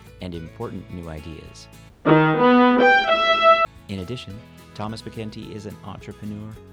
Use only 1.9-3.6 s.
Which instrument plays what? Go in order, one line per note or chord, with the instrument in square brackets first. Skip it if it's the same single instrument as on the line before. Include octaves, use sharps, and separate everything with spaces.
[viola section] D#3
B3
G5
E5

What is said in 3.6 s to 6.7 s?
In addition, Thomas MacEntee is an entrepreneur,